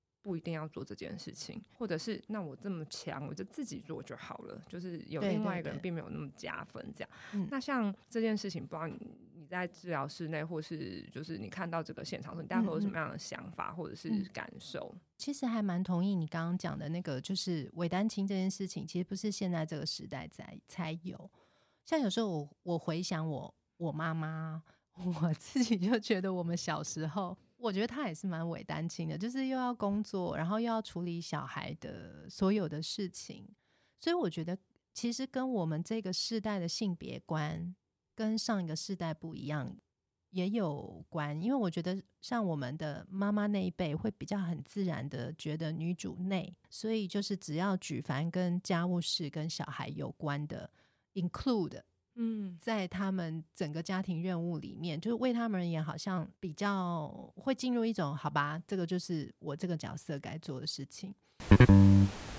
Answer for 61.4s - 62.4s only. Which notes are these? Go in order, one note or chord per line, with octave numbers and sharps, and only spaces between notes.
G2
B2
G2